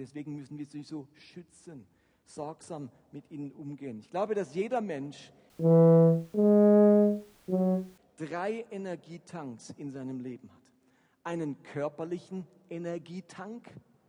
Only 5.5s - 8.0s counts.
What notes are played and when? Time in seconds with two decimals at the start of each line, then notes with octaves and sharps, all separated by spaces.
5.60 E3
6.36 G#3
7.49 F#3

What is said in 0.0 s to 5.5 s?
Deswegen müssen wir sie so schützen, sorgsam mit ihnen umgehen. Ich glaube, dass jeder Mensch